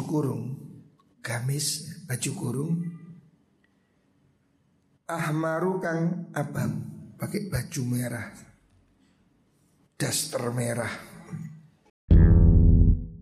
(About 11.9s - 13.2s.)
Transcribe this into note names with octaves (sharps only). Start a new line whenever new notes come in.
D1 G1 E2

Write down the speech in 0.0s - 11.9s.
kurung Gamis baju kurung Ahmaru kang abang Pakai baju merah Daster merah